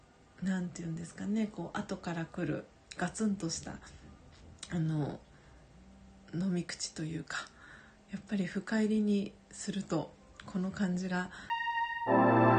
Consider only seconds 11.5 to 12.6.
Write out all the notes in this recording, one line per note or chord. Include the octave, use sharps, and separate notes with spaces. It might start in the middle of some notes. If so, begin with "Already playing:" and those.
Already playing: A#5
A#2 G3 C4 E4 A5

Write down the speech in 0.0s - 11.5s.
何て言うんですかねこう後から来るガツンとしたあの飲み口というかやっぱり深入りにするとこの感じが